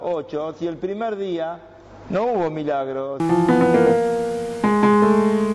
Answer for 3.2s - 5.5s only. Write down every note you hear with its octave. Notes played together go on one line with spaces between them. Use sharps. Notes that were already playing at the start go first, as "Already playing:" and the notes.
Already playing: E3
F3
B3
B3
A#3
A#3
G#3
G#3
A3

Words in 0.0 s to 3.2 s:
Ocho, si el primer día no hubo milagro,